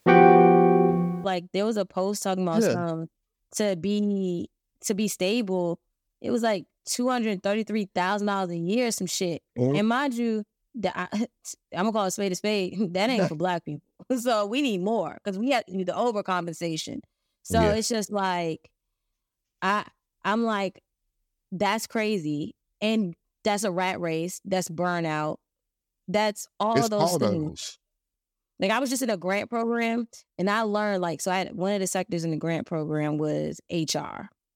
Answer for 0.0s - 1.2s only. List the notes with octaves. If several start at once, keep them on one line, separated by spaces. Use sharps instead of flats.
F3 B3 F#4 G4 F#5 G5